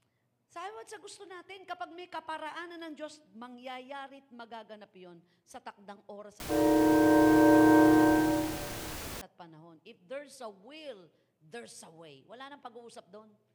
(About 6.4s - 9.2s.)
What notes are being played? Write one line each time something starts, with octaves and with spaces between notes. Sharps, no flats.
A#2 D3 D#4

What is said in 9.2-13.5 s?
at panahon. If there's a will, there's a way. Wala nang pag-uusap doon.